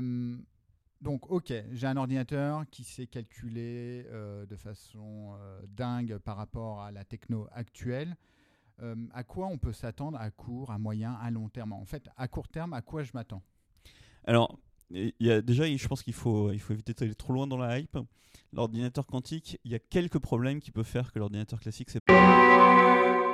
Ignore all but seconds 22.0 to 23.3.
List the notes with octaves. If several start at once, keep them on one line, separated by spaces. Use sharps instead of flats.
F#3 B3 G4 C6